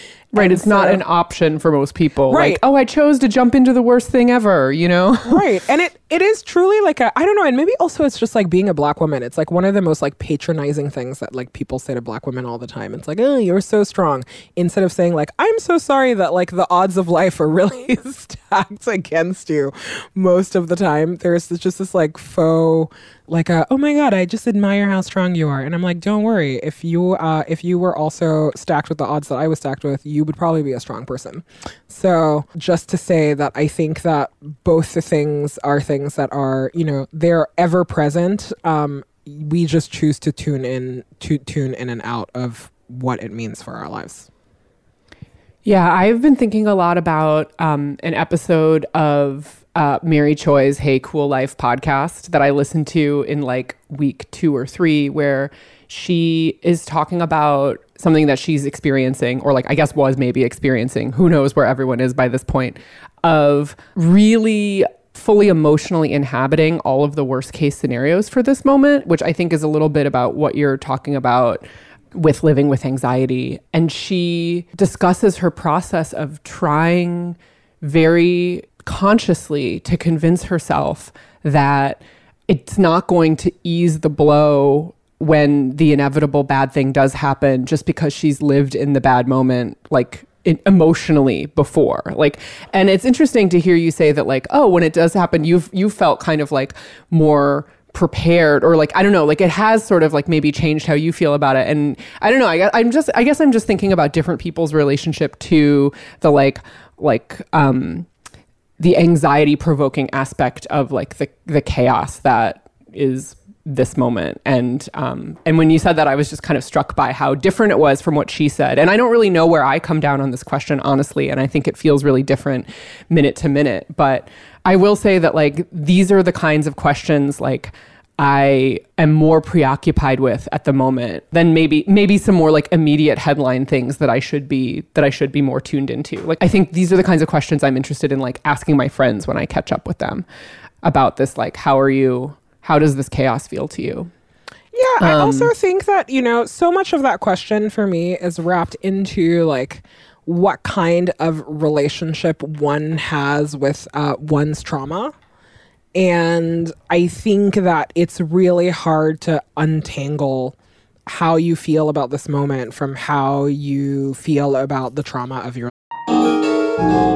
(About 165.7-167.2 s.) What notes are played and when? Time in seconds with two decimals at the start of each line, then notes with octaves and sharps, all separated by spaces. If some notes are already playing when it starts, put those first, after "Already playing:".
165.91 A#5
166.08 F#3 A#3 C4 D#4 G#4
166.22 A#4 G5 G#5
166.42 A4 C#5 E5
166.78 A#1 D#4 F#4 G#5
166.89 C2 D3 C5